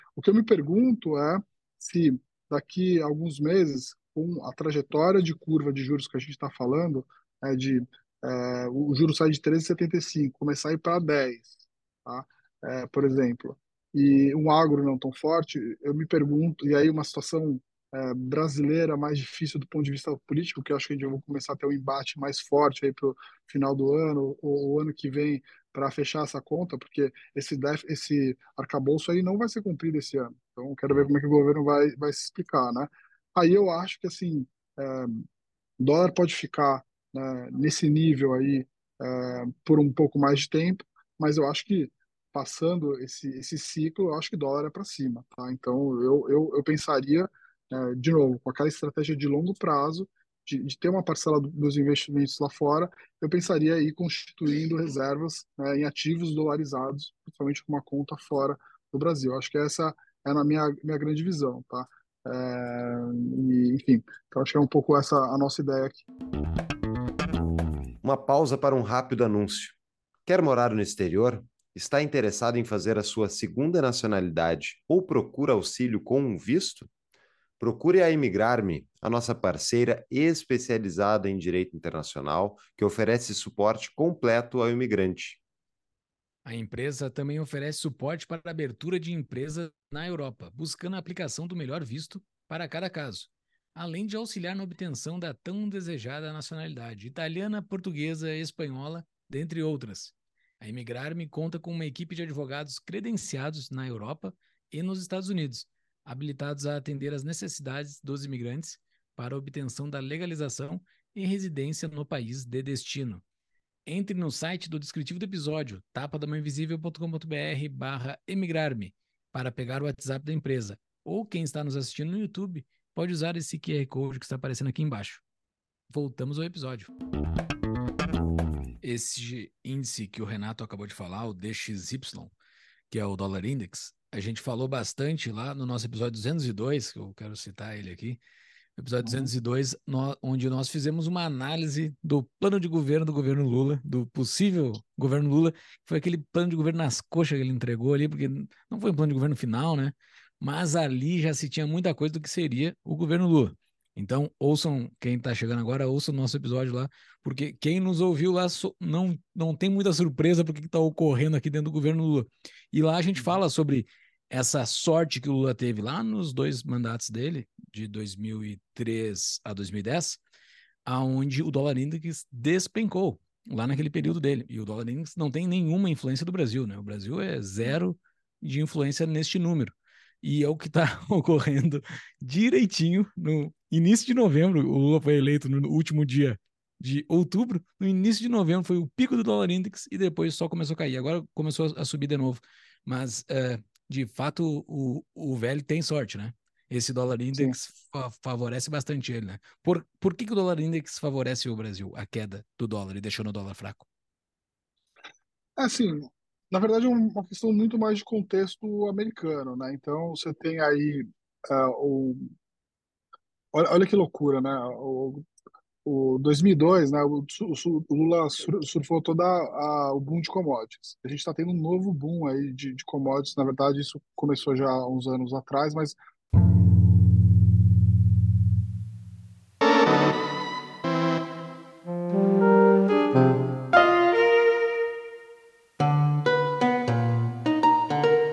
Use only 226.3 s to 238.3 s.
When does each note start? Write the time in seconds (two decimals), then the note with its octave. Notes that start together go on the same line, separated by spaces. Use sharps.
226.33 F#2 A2 F3
229.61 A3 A#3 C#4 D4 A4 A#4
229.86 D3 F#3 B3 D#4 A4
230.13 B5
230.84 E3 C4
231.85 F3
232.12 G3
232.41 A#4
232.88 D4 G#4
233.14 C3 F3
233.73 F4 D#5 F5
234.15 A#4
235.80 D3
236.26 B4
236.61 B3
236.88 A#2
237.46 D#4
237.63 A#5
237.90 D3
238.04 A#4